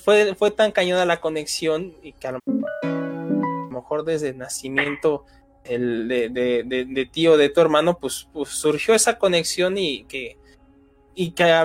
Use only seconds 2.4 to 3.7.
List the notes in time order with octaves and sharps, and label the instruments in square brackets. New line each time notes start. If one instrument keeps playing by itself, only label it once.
[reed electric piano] A3 C4 C#4
D5 D#5 F#6
[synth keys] E3 C#4 B4
[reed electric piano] G3 B3 D4
B5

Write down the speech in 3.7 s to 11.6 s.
mejor desde el nacimiento el de, de, de, de tío de tu hermano, pues, pues surgió esa conexión y que, y que a